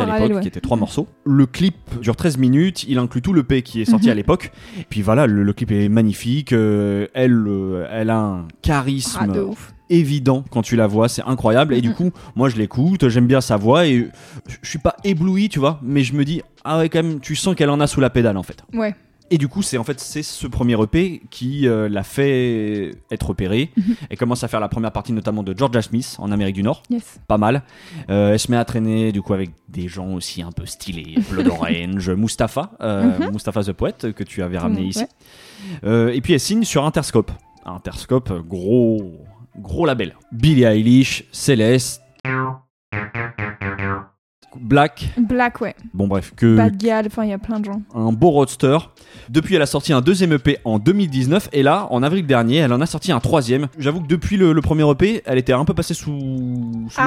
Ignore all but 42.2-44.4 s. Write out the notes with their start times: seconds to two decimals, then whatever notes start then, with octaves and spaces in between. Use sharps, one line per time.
42.25 C3
42.92 G#2
43.15 A#2
43.38 G#2
43.61 G2
43.78 G2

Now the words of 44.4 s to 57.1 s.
Black, Black, ouais. bon bref, que Bad Gal, enfin, il y a plein de gens. un beau roadster. Depuis, elle a sorti un deuxième EP en 2019 et là, en avril dernier, elle en a sorti un troisième. J'avoue que depuis le, le premier EP, elle était un peu passée sous, sous le